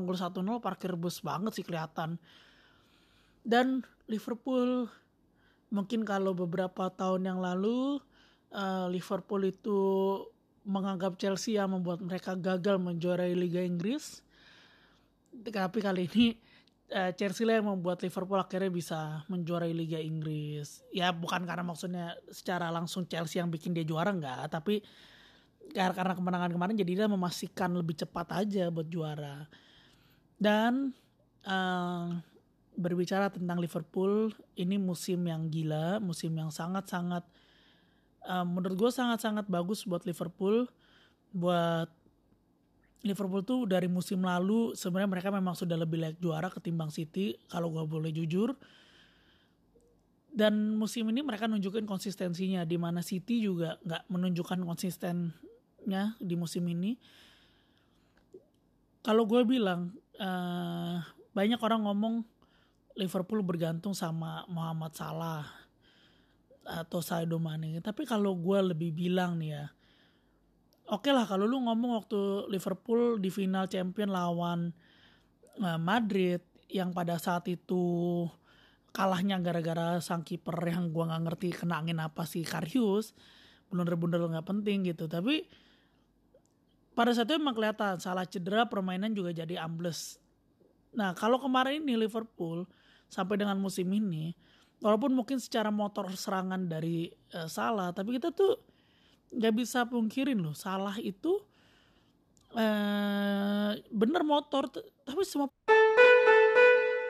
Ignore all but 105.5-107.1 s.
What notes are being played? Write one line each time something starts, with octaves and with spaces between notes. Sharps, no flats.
A4
B4
A4
B4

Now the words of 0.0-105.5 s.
unggul 1-0 parkir bus banget sih kelihatan. Dan Liverpool mungkin kalau beberapa tahun yang lalu uh, Liverpool itu menganggap Chelsea yang membuat mereka gagal menjuarai Liga Inggris. Tapi kali ini uh, Chelsea lah yang membuat Liverpool akhirnya bisa menjuarai Liga Inggris. Ya bukan karena maksudnya secara langsung Chelsea yang bikin dia juara enggak, tapi karena kemenangan kemarin jadi dia memastikan lebih cepat aja buat juara. Dan uh, berbicara tentang Liverpool, ini musim yang gila, musim yang sangat-sangat uh, menurut gue sangat-sangat bagus buat Liverpool. Buat Liverpool tuh dari musim lalu sebenarnya mereka memang sudah lebih layak juara ketimbang City kalau gue boleh jujur. Dan musim ini mereka nunjukin konsistensinya di mana City juga nggak menunjukkan konsistennya di musim ini. Kalau gue bilang uh, banyak orang ngomong Liverpool bergantung sama Muhammad Salah atau Sadio Mane. Tapi kalau gue lebih bilang nih ya, oke okay lah kalau lu ngomong waktu Liverpool di final champion lawan uh, Madrid yang pada saat itu kalahnya gara-gara sang kiper yang gue nggak ngerti kena angin apa sih Karius bener-bener nggak penting gitu. Tapi pada saat itu emang kelihatan salah cedera permainan juga jadi ambles. Nah kalau kemarin ini Liverpool sampai dengan musim ini walaupun mungkin secara motor serangan dari uh, salah tapi kita tuh nggak bisa pungkirin loh salah itu uh, bener motor tapi semua